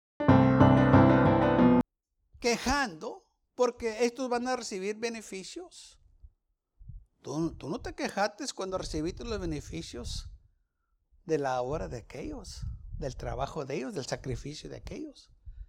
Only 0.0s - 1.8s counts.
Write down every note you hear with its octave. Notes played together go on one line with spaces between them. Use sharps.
D4
C2 A3 C4
C2 D4
C4
B3 D4
C2 C4 E4
B3 D4
C2 C4 E4
B3 D4
B2 F3